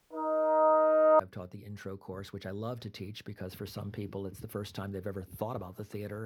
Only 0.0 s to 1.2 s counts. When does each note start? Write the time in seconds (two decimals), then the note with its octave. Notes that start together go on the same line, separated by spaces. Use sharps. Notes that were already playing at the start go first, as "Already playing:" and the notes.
0.12 D#4 A#4 D#5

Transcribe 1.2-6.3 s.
I've taught the intro course, which I love to teach because for some people it's the first time they've ever thought about the theater.